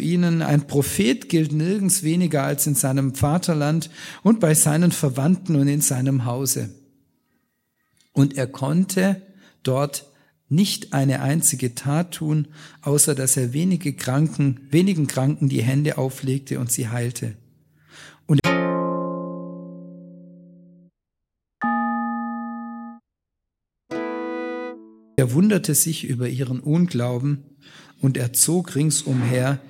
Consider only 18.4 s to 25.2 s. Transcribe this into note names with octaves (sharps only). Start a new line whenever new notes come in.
F3 C#4 F4 A4 D#5
A#3 G#5 D#6 A6
A3 B3 E4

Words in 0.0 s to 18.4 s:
ihnen, ein Prophet gilt nirgends weniger als in seinem Vaterland und bei seinen Verwandten und in seinem Hause. Und er konnte dort nicht eine einzige Tat tun, außer dass er wenige Kranken, wenigen Kranken die Hände auflegte und sie heilte. Und